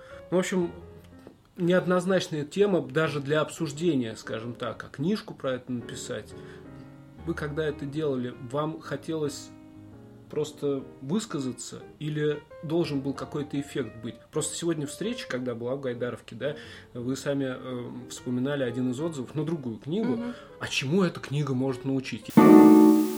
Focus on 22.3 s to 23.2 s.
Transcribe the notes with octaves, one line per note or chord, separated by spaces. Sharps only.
A3 D4 D#4 F#4 B4 D5